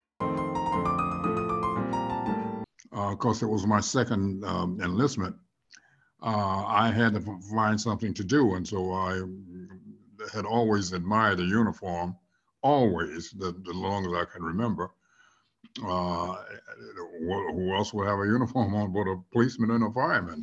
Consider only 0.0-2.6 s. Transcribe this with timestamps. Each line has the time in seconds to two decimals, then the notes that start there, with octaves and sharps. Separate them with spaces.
0.20 F2 D#3 A3 C4 C6
0.37 C6
0.55 A#5
0.66 A#5
0.72 F2 D3 A3 C4 C6
0.85 D6
0.98 D#6
1.11 D#6
1.24 A2 F3 A3 D#6
1.37 D#6
1.49 D6
1.63 C6
1.76 A#2 G3 C4
1.93 A#5
2.10 A5
2.26 A2 G3 A#3 A5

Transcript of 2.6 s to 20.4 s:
of uh, course, it was my second um, enlistment. Uh, I had to find something to do, and so I had always admired the uniform, always, the, the long as I can remember. uh, who else would have a uniform on but a policeman and a fireman?